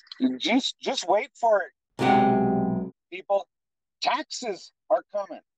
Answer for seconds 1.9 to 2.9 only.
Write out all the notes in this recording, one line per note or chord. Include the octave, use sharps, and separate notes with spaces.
B1 C3 G#3 G4 F#5